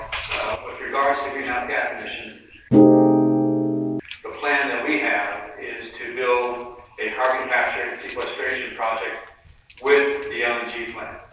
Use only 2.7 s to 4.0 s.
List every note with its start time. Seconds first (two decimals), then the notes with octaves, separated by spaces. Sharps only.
2.71 C3 A3 C4 D#4 G4 G#4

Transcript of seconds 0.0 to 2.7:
Uh, with regards to greenhouse gas emissions,